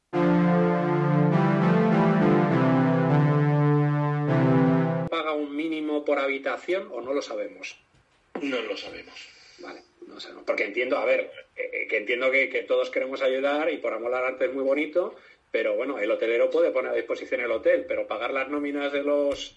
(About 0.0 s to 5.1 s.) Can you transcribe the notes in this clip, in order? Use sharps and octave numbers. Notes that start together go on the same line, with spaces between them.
D3 F3
E3 G3
F3 A3
E3 G3
D3 F3
C3 E3
D3
C3 E3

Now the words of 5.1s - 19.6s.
paga un mínimo por habitación o no lo sabemos? No lo sabemos. Vale, no sé, porque entiendo, a ver, que entiendo que, que todos queremos ayudar y por amor al arte es muy bonito, pero bueno, el hotelero puede poner a disposición el hotel, pero pagar las nóminas de los